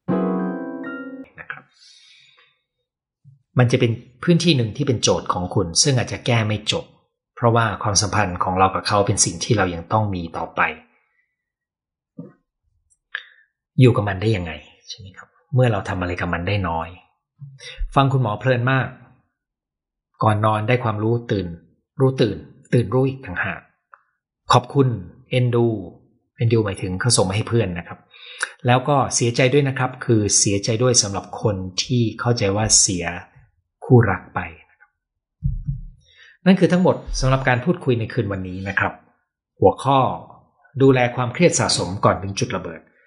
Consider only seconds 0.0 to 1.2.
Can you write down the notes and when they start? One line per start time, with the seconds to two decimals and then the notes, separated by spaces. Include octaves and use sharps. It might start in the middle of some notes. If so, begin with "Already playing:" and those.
0.08 F#3 C4 C#4 E4 G#4 B4
0.39 G6
0.83 F6 A#6